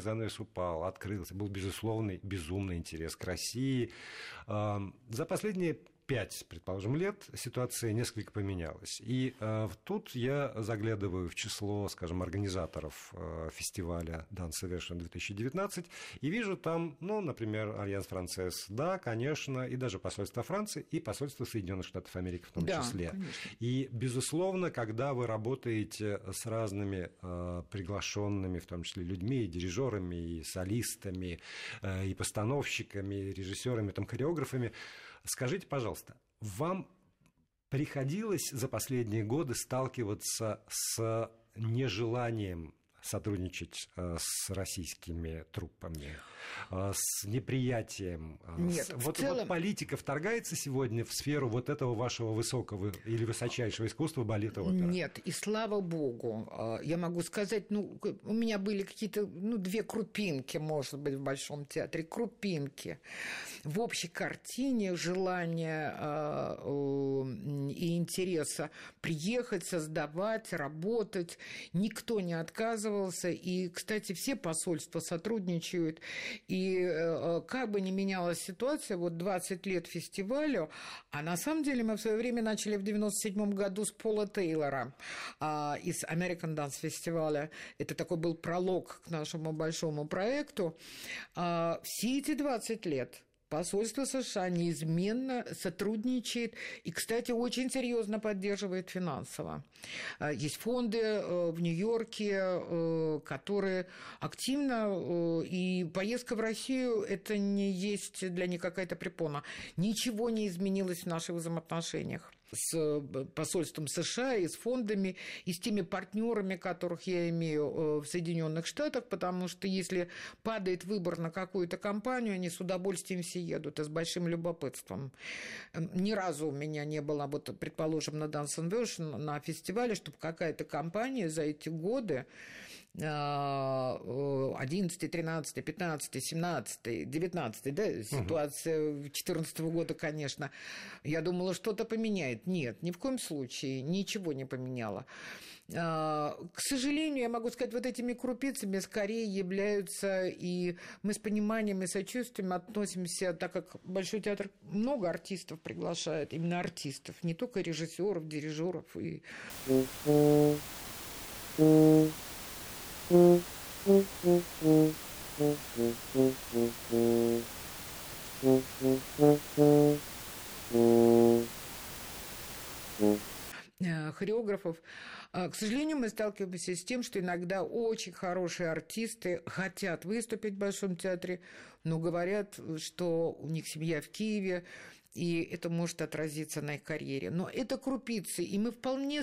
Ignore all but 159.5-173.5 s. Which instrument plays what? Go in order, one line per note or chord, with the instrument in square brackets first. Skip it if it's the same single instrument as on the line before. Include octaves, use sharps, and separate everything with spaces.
[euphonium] C3
D3
D#3
F3
G3
F3
D#3
D3
A#2
C3
A#2
A#2
C3
C3
D3
D3
A#2
G#2